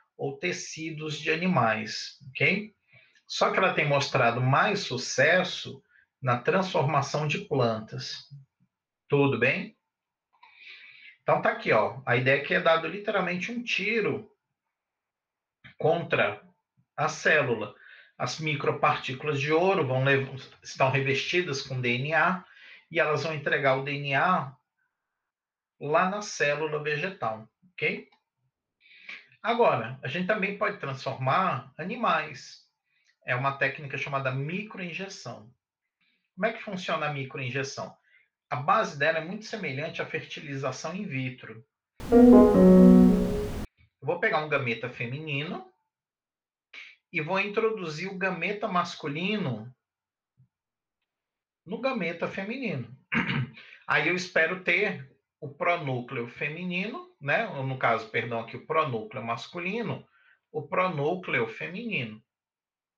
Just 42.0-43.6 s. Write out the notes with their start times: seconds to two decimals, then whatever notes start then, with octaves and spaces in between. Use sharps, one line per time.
42.11 A#3 B3
42.33 G#3
42.54 F#3
42.77 B3
43.09 G#3